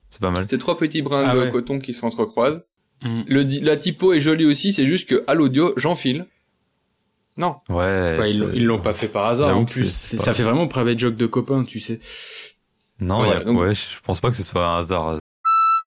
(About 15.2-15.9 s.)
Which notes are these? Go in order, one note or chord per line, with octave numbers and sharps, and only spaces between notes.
E6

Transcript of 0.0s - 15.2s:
C'est pas mal. C'est trois petits brins Ah de ouais. coton qui s'entrecroisent. Mm. Le, la typo est jolie aussi, c'est juste que à l'audio, j'enfile. Non. Ouais. Ouais, ils l'ont- pas fait par hasard. En plus, ça pas- fait vraiment private joke de copains, tu sais. Non, Ouais, a- donc- ouais, je pense pas que ce soit un hasard.